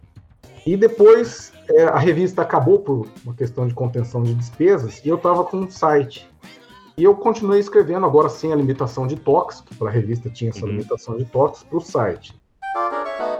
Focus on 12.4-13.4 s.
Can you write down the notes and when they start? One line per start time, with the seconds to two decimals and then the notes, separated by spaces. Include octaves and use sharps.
12.63 G5
12.75 F4 A4 D5
12.91 C#4 D4 G#4 A#4
13.05 C#5 E5 C#6
13.19 A3 B3 D#4 F#4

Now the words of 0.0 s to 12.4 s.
E depois é, a revista acabou por uma questão de contenção de despesas e eu estava com um site. E eu continuei escrevendo, agora sem a limitação de toques, que para a revista tinha essa uhum. limitação de toques, para o site.